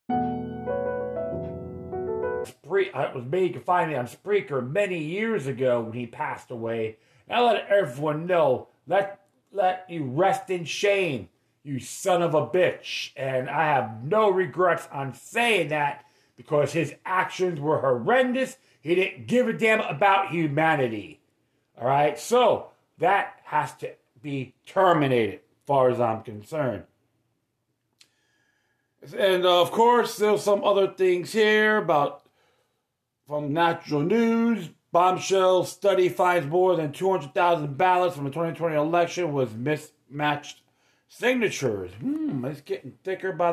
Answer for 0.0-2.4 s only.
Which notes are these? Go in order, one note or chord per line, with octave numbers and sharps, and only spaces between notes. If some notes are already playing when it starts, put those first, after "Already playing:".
E2 B2 A3 F#5
B4
C#5
B4
C#5
E5
F#1 E2 B2 F#3
F#4
A4
B4